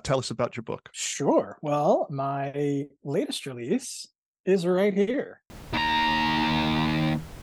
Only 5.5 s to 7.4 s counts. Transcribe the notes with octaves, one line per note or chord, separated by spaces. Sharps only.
D#2 A#5